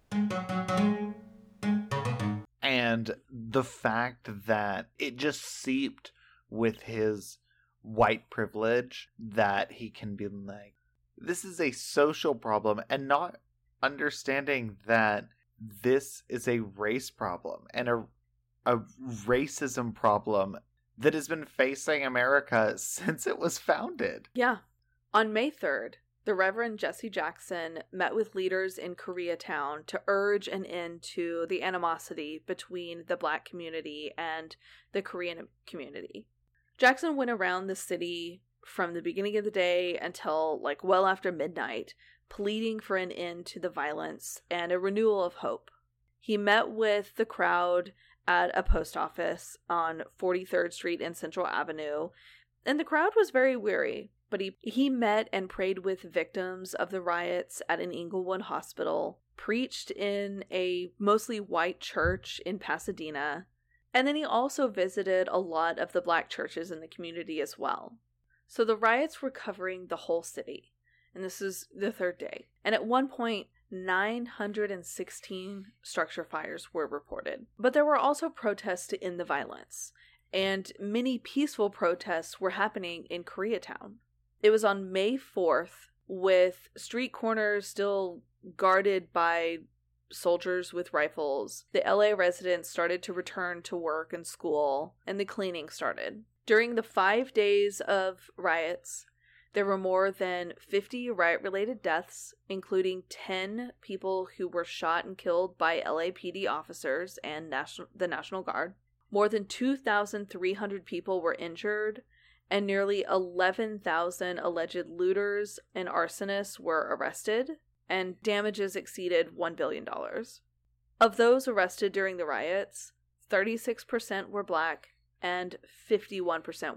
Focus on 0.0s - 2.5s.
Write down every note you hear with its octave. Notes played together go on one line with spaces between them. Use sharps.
G#3
F#3
F#3
F#3
G#3
G#3
C#3
B2
G#2